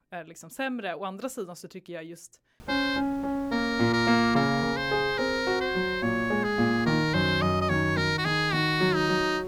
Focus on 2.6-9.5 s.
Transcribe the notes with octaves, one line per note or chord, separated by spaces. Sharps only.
C#4 C5
C#4
C#4
A#3 A#4
A#2
A#4
A#3
C#3 A#4
C#3
C5
G#4
C4 A#4
F#4
C5
F#3
A#2 C#5
G#3
G#4
A#2
D#3 A#4
F#2 C5
F#2 D#5
D#5
D#3 C#5
D#3 A#4
F#4
D#3 G#4
D#3 F#4
F#3
D#4
F#3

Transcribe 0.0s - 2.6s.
är liksom sämre. Å andra sidan så tycker jag just